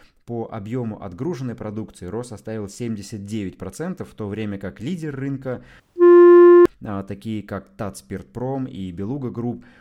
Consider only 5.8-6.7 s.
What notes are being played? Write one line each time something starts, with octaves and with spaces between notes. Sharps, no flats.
F4